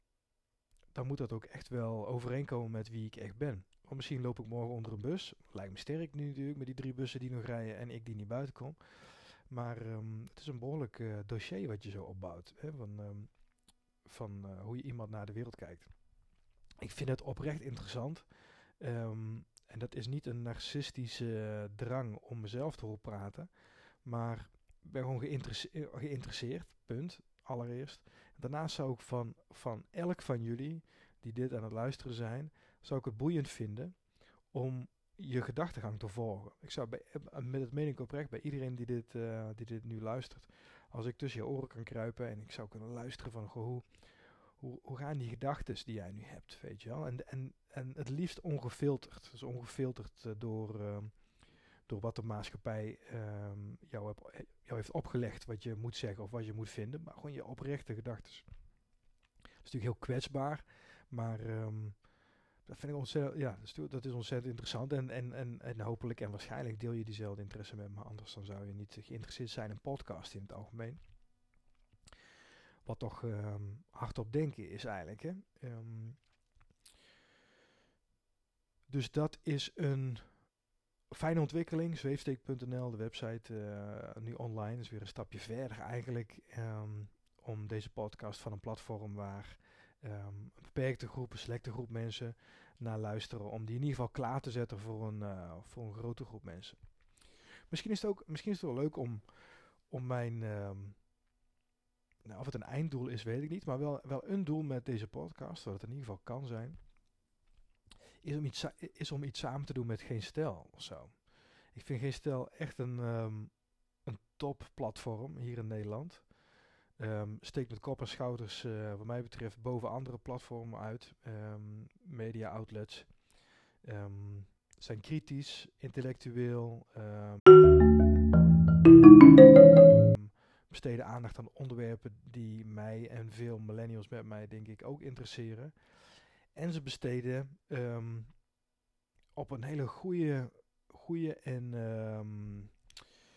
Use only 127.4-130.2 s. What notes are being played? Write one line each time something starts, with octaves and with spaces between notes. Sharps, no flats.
D#3 F#4
D#2
A3
D#2
A3
E3
F#2
E3
C3 E4
G#3 D#4
D#3 C#4
G#3 C5
E3 C#5
E3 C#5
A2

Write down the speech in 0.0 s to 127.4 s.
dan moet dat ook echt wel overeenkomen met wie ik echt ben. Want misschien loop ik morgen onder een bus. Lijkt me sterk nu natuurlijk, met die drie bussen die nog rijden en ik die niet buiten kom. Maar um, het is een behoorlijk uh, dossier wat je zo opbouwt. Hè, van um, van uh, hoe je iemand naar de wereld kijkt. Ik vind het oprecht interessant. Um, en dat is niet een narcistische drang om mezelf te horen praten. Maar ik ben gewoon geïnteresse geïnteresseerd. Punt. Allereerst. Daarnaast zou ik van, van elk van jullie die dit aan het luisteren zijn, zou ik het boeiend vinden om je gedachtegang te volgen. Ik zou bij, met het meen oprecht bij iedereen die dit, uh, die dit nu luistert, als ik tussen je oren kan kruipen en ik zou kunnen luisteren van hoe, hoe, hoe gaan die gedachten die jij nu hebt, weet je wel? En, en, en het liefst ongefilterd. Dus ongefilterd uh, door, uh, door wat de maatschappij um, jou, heb, jou heeft opgelegd, wat je moet zeggen of wat je moet vinden, maar gewoon je oprechte gedachten. Dat is natuurlijk heel kwetsbaar, maar um, dat vind ik ontzettend, ja, dat is, ontzettend interessant. En, en, en, en hopelijk en waarschijnlijk deel je diezelfde interesse met me, anders dan zou je niet geïnteresseerd zijn in podcast in het algemeen. Wat toch um, hardop denken is eigenlijk. Hè? Um, dus dat is een fijne ontwikkeling. Zweefsteek.nl, de website, uh, nu online. is weer een stapje verder eigenlijk. Um, om deze podcast van een platform waar um, een beperkte groep, een selecte groep mensen naar luisteren. Om die in ieder geval klaar te zetten voor een, uh, voor een grote groep mensen. Misschien is het ook misschien is het wel leuk om, om mijn. Um, nou, of het een einddoel is, weet ik niet. Maar wel, wel een doel met deze podcast, wat het in ieder geval kan zijn. Is om iets, is om iets samen te doen met Geen Stel of zo. Ik vind Geen Stel echt een, um, een top platform hier in Nederland. Um, steekt met kop en schouders, uh, wat mij betreft, boven andere platformen uit. Um, media outlets. Um, zijn kritisch, intellectueel.